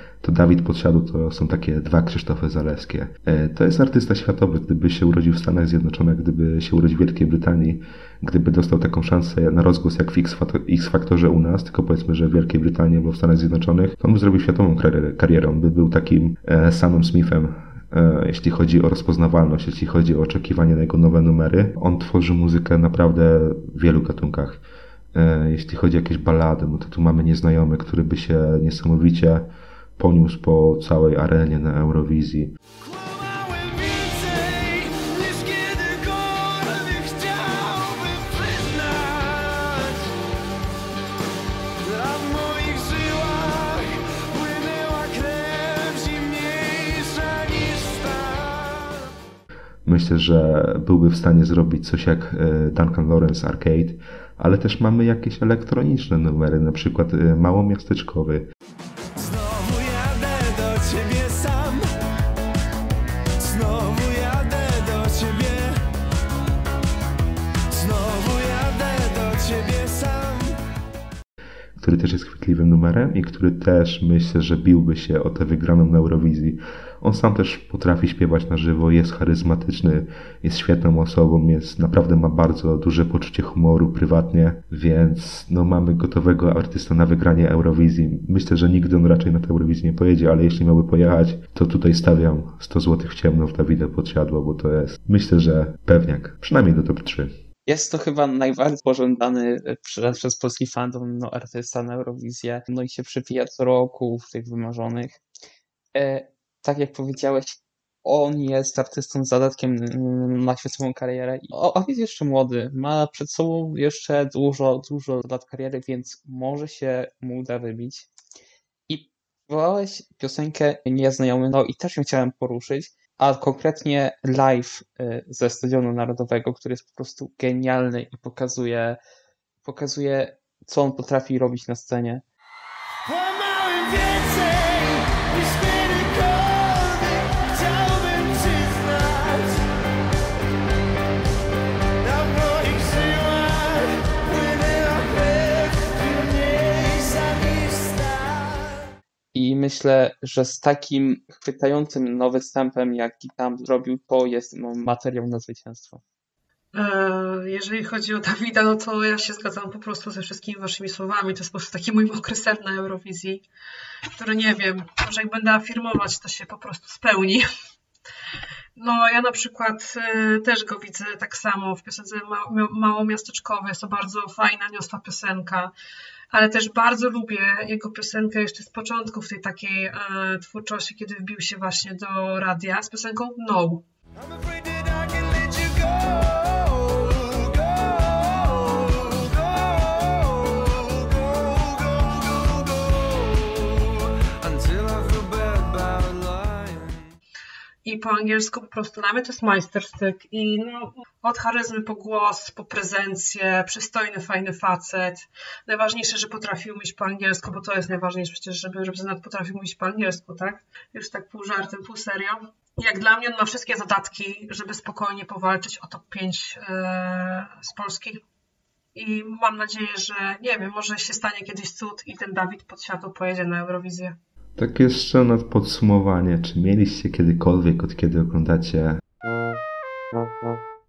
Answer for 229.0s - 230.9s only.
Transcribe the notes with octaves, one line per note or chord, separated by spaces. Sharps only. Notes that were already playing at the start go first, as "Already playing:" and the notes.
A#2 F5
D#5
C5
A#2 A4
A#2